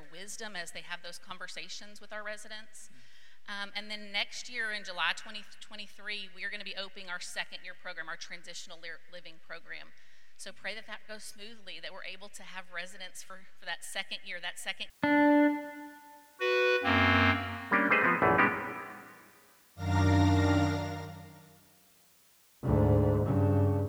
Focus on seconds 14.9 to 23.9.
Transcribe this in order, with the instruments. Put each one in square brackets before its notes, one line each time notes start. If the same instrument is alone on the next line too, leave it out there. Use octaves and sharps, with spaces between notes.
[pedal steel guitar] D4
[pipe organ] F#4 B4
F#2 A#3 C4
[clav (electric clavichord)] G3 A#3 C#4 D4
G3 A3 G#4 B4 C5 D#5
F3 B3 C4
A#1 F#2 E3 A3
G3 G#3 B3 C#4 D#4 G4
[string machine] F#2 D#3 D4 A#4 F5 A#6
[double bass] D2 G#2
G2 C#3